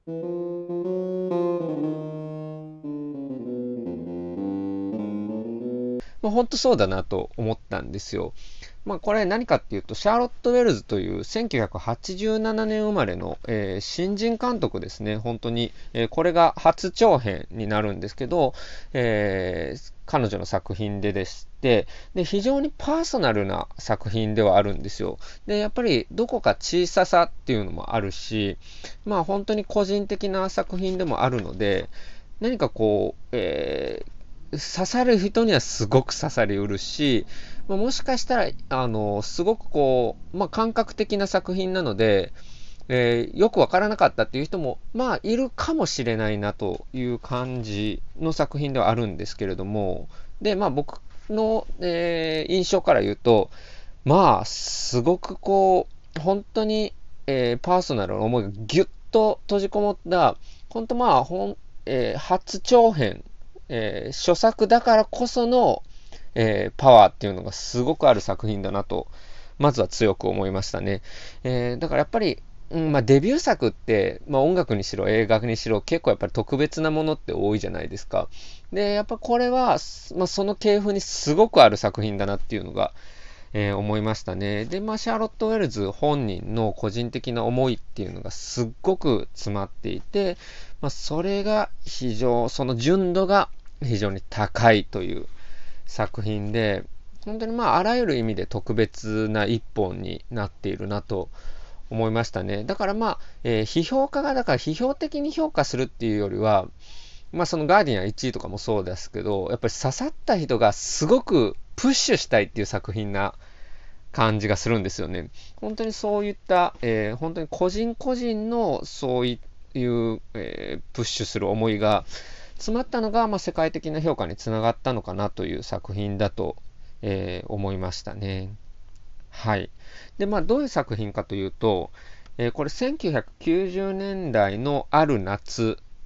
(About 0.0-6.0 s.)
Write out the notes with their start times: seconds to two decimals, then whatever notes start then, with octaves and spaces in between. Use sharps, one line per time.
0.07 E3
0.22 F3
0.69 F3
0.84 F#3
1.30 F3
1.60 E3
1.68 D#3
1.76 D3
1.83 D#3
2.84 D3
3.14 C#3
3.29 C3
3.39 A#2
3.45 B2
3.76 A#2
3.85 F2
3.96 E2
4.06 F2
4.36 G2
4.92 A2
4.98 G#2
5.28 A2
5.44 A#2
5.60 B2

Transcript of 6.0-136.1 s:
まあ、本当そうだなと思ったんですよ。まあ、これ何かっていうと、シャーロット・ウェルズという1987年生まれの、えー、新人監督ですね。本当に、えー、これが初長編になるんですけど、えー、彼女の作品ででして、で、非常にパーソナルな作品ではあるんですよ。で、やっぱりどこか小ささっていうのもあるし、まあ本当に個人的な作品でもあるので、何かこう、えー、刺さる人にはすごく刺さりうるし、まあ、もしかしたら、あの、すごくこう、まあ、感覚的な作品なので、えー、よくわからなかったっていう人も、まあ、いるかもしれないなという感じの作品ではあるんですけれども、で、まあ、僕の、えー、印象から言うと、まあ、すごくこう、本当に、えー、パーソナルな思いがぎゅっと閉じこもった、本当まあ、ほんえー、初長編えー、初作だからこその、えー、パワーっていうのがすごくある作品だなと、まずは強く思いましたね。えー、だからやっぱり、うんまあ、デビュー作って、まあ、音楽にしろ映画にしろ結構やっぱり特別なものって多いじゃないですか。で、やっぱこれは、まあ、その系譜にすごくある作品だなっていうのが、えー、思いましたね。で、まあ、シャーロット・ウェルズ本人の個人的な思いっていうのがすっごく詰まっていて、まあ、それが非常、その純度が非常に高いという作品で、本当にまあ、あらゆる意味で特別な一本になっているなと思いましたね。だからまあ、えー、批評家がだから批評的に評価するっていうよりは、まあそのガーディアン1位とかもそうですけど、やっぱり刺さった人がすごくプッシュしたいっていう作品な 感じがするんですよね。本当にそういった、えー、本当に個人個人のそういいう、えー、プッシュする思いが、詰まったのが、まあ、世界的な評価につながったのかなという作品だと、えー、思いましたね。はい。で、まあ、どういう作品かというと、えー、これ1990年代のある夏